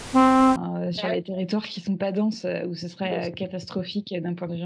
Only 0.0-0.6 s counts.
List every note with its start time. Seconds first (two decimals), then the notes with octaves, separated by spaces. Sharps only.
0.13 C4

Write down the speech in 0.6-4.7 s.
sur les territoires qui sont pas denses, où ce serait catastrophique d'un point de vue